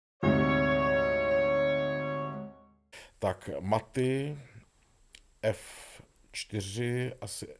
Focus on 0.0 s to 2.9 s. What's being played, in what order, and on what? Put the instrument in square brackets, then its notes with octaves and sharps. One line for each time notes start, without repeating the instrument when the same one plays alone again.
[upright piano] D2 G#2 C3 [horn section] C#5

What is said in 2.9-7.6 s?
Tak Maty, F4, asi